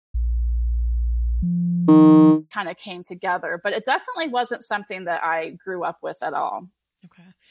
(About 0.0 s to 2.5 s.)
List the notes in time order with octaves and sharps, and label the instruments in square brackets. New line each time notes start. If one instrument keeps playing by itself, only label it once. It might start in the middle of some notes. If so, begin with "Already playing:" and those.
[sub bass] A#1
F3
[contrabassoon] D#3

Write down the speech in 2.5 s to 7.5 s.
kind of came together, but it definitely wasn't something that I grew up with at all. Okay.